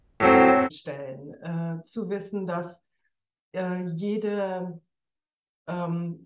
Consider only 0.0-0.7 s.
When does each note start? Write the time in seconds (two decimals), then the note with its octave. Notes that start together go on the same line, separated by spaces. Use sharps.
0.20 A2 F#3 C4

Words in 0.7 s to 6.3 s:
stellen. Äh, zu wissen, dass äh, jede, ähm,